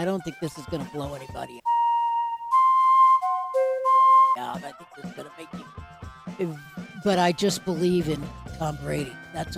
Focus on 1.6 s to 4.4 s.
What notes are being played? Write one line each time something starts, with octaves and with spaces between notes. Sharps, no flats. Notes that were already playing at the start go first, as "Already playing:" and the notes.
A#5
C6
F#5
C5
C6